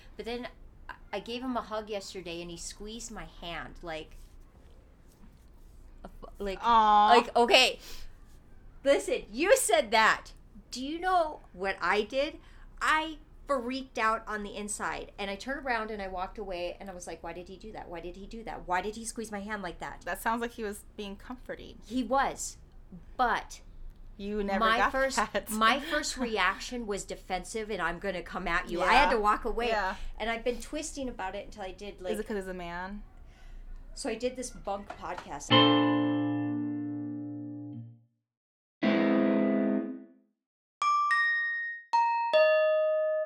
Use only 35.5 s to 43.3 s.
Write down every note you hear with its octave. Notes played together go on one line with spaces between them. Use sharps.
A#2 D4 A4 C5 B5 C6
G#3 B3 C4 E4
D6
A#6
A#5
D#5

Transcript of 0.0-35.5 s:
But then I- gave him a hug yesterday, and he squeezed my hand like, like, Aw. like okay. Listen, you said that. Do you know what I did? I freaked out on the inside and I turned around and I walked away and I was like, why did he do that? Why did he do that? Why did he squeeze my hand like that? that sounds like he was being comforting. He was. But You never my got first my first reaction was defensive and I'm going to come at you. I had to walk away. Yeah. And I've been twisting about it until I did like Is it because he's a man? so I did this bunk podcast.